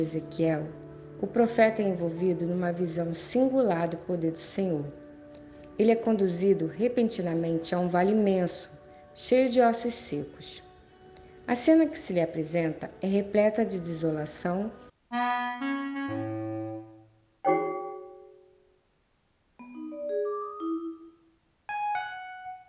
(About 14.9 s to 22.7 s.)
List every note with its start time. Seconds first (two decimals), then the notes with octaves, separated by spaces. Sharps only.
15.13 B3
15.61 C#4
15.95 C#4
16.08 A2
17.45 F#4 G#4 C#5 G5
19.59 B3
19.75 D#4
19.92 D5
20.09 G#4
20.25 D6
20.41 D#6
20.60 E4
21.69 G#5
21.95 F#5